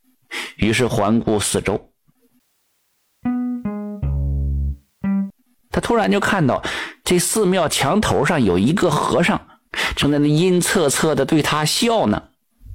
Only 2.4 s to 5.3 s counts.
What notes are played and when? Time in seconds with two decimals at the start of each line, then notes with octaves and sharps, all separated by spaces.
3.25 B3
3.65 G#3
4.02 C#2
5.04 G3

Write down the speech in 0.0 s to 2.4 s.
于是环顾四周。